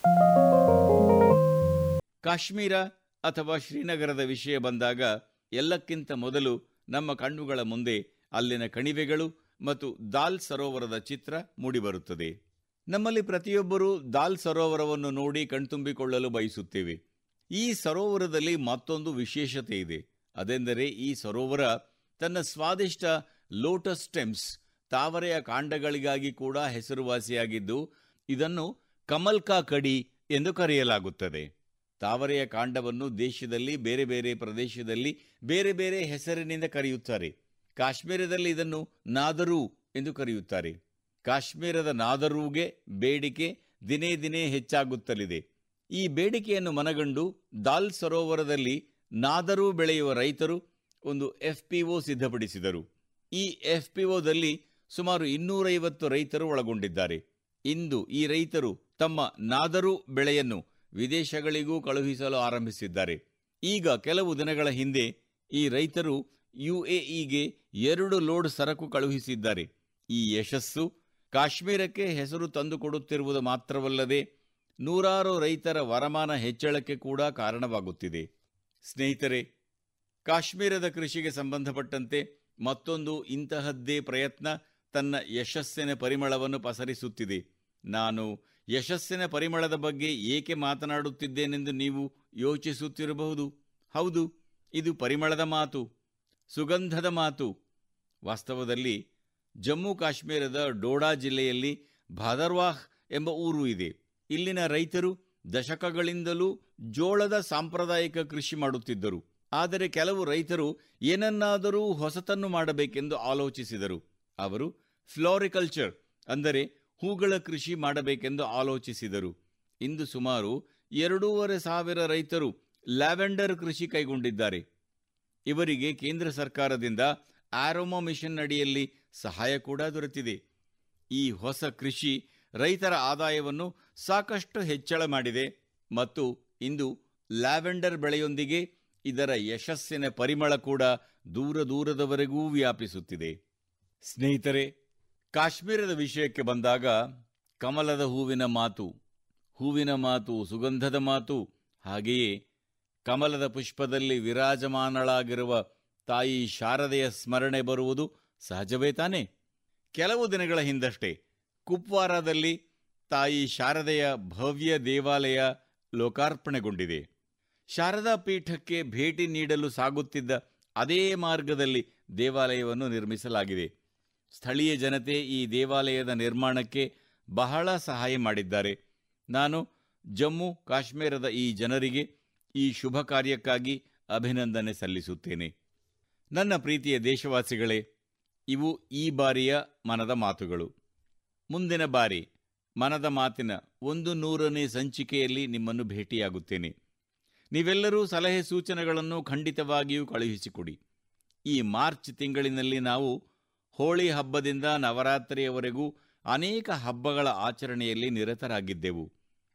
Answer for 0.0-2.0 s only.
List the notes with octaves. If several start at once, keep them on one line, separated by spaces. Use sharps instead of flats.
F3 F5
F5
D#5
C4 C#5
C5
F#2 A#4
G#4
G#3
A#4
A#4
D#3 C5
F2